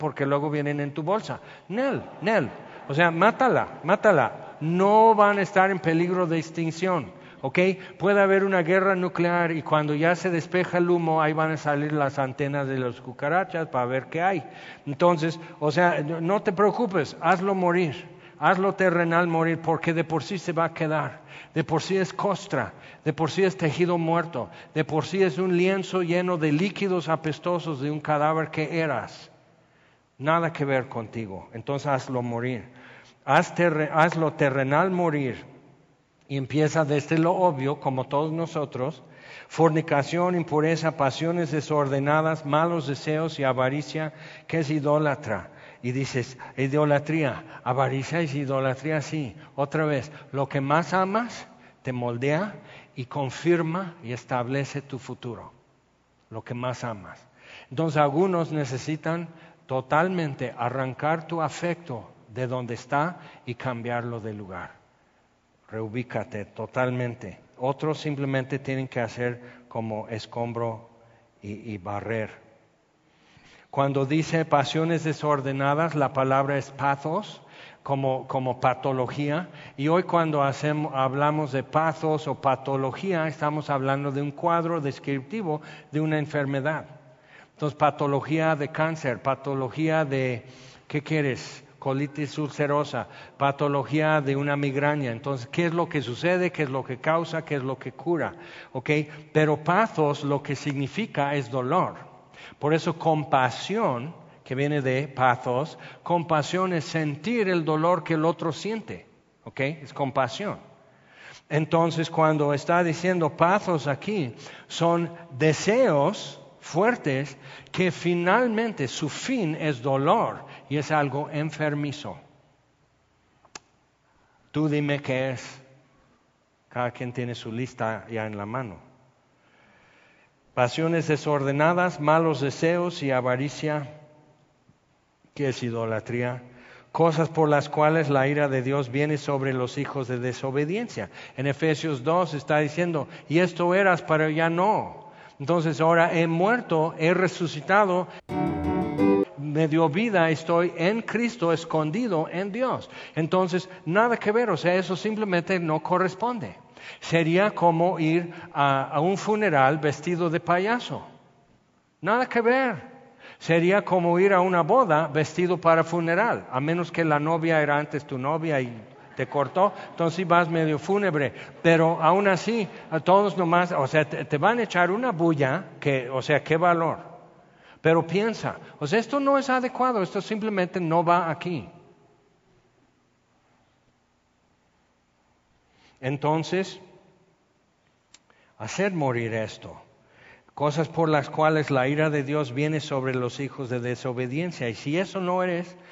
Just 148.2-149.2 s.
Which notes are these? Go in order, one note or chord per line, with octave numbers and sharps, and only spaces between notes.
D3 F#3 A3 E4
E2
D3 F#3 A3 E4
D3
G3 D4 G4 B4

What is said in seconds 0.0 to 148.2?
porque luego vienen en tu bolsa. Nel, Nel. O sea, mátala, mátala. No van a estar en peligro de extinción. ¿Ok? Puede haber una guerra nuclear y cuando ya se despeja el humo, ahí van a salir las antenas de los cucarachas para ver qué hay. Entonces, o sea, no te preocupes, hazlo morir hazlo terrenal morir porque de por sí se va a quedar, de por sí es costra, de por sí es tejido muerto, de por sí es un lienzo lleno de líquidos apestosos de un cadáver que eras. Nada que ver contigo, entonces hazlo morir. hazlo terrenal morir y empieza desde lo obvio, como todos nosotros, fornicación, impureza, pasiones desordenadas, malos deseos y avaricia, que es idólatra y dices, idolatría, avaricia es idolatría, sí. Otra vez, lo que más amas te moldea y confirma y establece tu futuro. Lo que más amas. Entonces algunos necesitan totalmente arrancar tu afecto de donde está y cambiarlo de lugar. Reubícate totalmente. Otros simplemente tienen que hacer como escombro y barrer cuando dice pasiones desordenadas, la palabra es pathos, como, como patología. Y hoy cuando hacemos, hablamos de pathos o patología, estamos hablando de un cuadro descriptivo de una enfermedad. Entonces, patología de cáncer, patología de, ¿qué quieres? Colitis ulcerosa, patología de una migraña. Entonces, ¿qué es lo que sucede? ¿Qué es lo que causa? ¿Qué es lo que cura? ¿Ok? Pero pathos lo que significa es dolor. Por eso compasión, que viene de pathos, compasión es sentir el dolor que el otro siente. ¿Ok? Es compasión. Entonces, cuando está diciendo pathos aquí, son deseos fuertes que finalmente su fin es dolor y es algo enfermizo. Tú dime qué es. Cada quien tiene su lista ya en la mano pasiones desordenadas, malos deseos y avaricia, que es idolatría, cosas por las cuales la ira de Dios viene sobre los hijos de desobediencia. En Efesios 2 está diciendo, y esto eras, pero ya no. Entonces ahora he muerto, he resucitado,